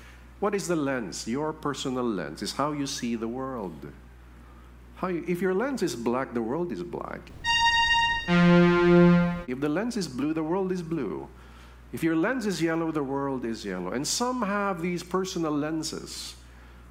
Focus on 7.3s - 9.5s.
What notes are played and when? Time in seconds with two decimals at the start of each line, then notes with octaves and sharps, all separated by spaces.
7.44 A#5
8.27 F3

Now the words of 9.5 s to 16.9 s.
If the lens is blue, the world is blue. If your lens is yellow, the world is yellow. And some have these personal lenses.